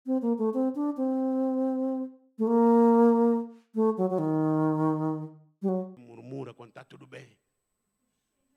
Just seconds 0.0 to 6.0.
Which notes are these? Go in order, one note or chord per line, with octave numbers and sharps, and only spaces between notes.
C4
A#3
A3
C4
D4
C4
A3
A#3
A3
F#3
F#3
D#3
G3
F#3